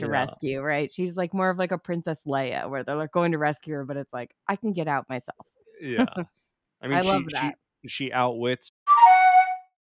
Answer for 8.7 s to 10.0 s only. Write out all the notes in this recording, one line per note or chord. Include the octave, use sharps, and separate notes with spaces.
D6
A#5
F#5